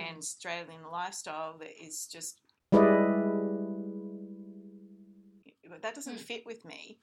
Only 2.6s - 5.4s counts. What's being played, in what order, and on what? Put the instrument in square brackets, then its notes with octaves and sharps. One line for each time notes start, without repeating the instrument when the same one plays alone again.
[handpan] G3 G#3 E4 B4 D5 D#5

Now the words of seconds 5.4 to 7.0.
That doesn't Mm. fit with me.